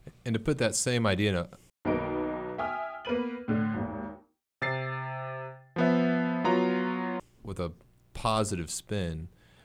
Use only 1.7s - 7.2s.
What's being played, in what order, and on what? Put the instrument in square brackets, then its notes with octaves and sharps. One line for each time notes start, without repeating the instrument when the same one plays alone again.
[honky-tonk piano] B1 D#3 A#3 D#4 B4 D7
E5 G5 G#5 D#6 F6
A#3 B3 B4 D#7 F#7
A2 D3
G#1 D#2
[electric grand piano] C3 A6 C7
F3 B3 E5
F#3 B3 F4 A#5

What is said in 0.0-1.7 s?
And to put that same idea a,